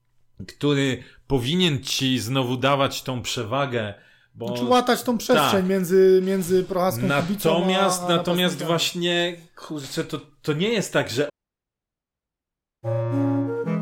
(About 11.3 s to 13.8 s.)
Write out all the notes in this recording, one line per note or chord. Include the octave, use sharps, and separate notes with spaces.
A#2 C#5
C#4
A#4
E3 G#3